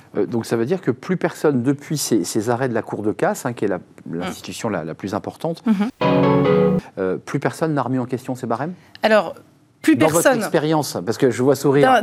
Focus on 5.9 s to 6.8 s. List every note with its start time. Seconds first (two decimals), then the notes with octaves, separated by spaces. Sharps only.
6.01 D#2 C#3 F#3 B4 D#5
6.23 A4 C#5
6.45 D#2 C#3 F#3 G#4 B4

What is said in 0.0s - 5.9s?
Euh, donc ça veut dire que plus personne, depuis ces, arrêts de la Cour de casse, hein, qui est l'institution la, plus importante, mhm.